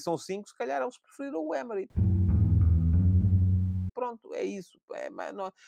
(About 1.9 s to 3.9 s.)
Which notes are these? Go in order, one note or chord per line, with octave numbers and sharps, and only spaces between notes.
F#2 A2
E2 G#2
E2
F#2
G#2
F#2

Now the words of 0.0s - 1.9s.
são 5, se calhar eles preferiram o Emery.